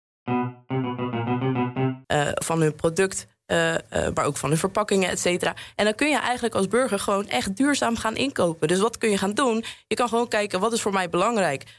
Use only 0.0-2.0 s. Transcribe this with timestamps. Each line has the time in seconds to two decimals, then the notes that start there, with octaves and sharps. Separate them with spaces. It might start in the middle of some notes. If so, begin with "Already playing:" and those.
0.28 B2
0.70 C3
0.84 B2
0.99 B2
1.13 A#2
1.27 B2
1.41 C3
1.55 B2
1.77 C3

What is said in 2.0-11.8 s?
van hun product... maar ook van hun verpakkingen, et cetera. En dan kun je eigenlijk als burger gewoon echt duurzaam gaan inkopen. Dus wat kun je gaan doen? Je kan gewoon kijken, wat is voor mij belangrijk?